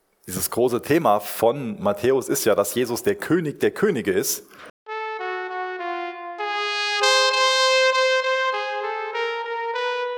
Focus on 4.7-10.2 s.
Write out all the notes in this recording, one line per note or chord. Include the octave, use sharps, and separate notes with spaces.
A4
F#4
F#4
F4
G#4
C5
C5
C5
C5
G#4
A4
A#4
A#4
B4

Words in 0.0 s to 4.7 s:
dieses große Thema von Matthäus ist ja, dass Jesus der König der Könige ist.